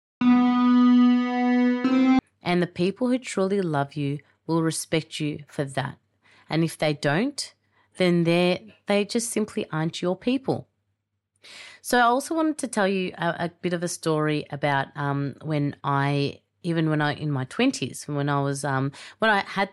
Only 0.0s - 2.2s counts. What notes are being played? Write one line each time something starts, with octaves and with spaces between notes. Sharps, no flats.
B3
C4